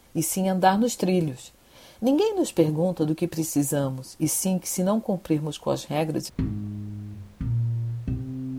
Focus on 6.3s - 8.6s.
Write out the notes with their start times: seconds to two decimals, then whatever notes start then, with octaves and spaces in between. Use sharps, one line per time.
6.39 G#2
7.41 A#2
8.08 C3